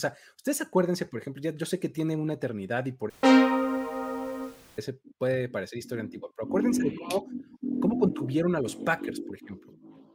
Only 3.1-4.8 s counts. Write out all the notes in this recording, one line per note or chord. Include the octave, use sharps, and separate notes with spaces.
C4 A#4 D#5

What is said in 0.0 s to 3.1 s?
O sea, ustedes acuérdense, por ejemplo, ya, yo sé que tiene una eternidad y por